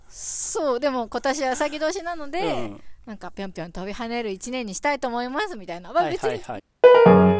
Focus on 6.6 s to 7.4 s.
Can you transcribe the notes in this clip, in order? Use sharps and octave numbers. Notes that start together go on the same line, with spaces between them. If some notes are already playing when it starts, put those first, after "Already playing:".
B4
A#4
F#2 G#4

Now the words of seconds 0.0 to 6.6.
そう、でも今年はうさぎ年なので、うん。なんかぴょんぴょん飛び跳ねる一年にしたいと思いますみたいな。まあはい別にはいはい。